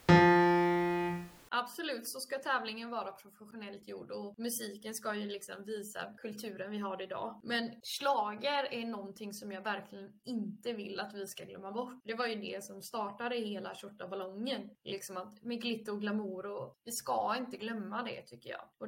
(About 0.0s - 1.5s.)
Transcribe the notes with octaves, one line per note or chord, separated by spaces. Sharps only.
F3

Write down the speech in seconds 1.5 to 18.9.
Absolut så ska tävlingen vara professionellt gjord och musiken ska ju liksom visa kulturen vi har idag. Men slager är någonting som jag verkligen inte vill att vi ska glömma bort. Det var ju det som startade hela ballongen. Liksom att med glitter och glamour och vi ska inte glömma det tycker jag. Och